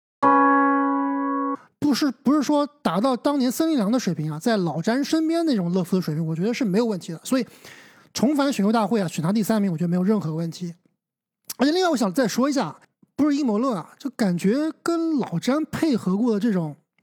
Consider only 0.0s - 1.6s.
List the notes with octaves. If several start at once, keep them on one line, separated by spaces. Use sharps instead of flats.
C#4 B4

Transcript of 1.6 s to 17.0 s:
不是不是说达到当年森林狼的水平啊，在老詹身边那种勒夫的水平，我觉得是没有问题的。所以重返选秀大会啊，选他第三名，我觉得没有任何问题。而且另外，我想再说一下，不是阴谋论啊，就感觉跟老詹配合过的这种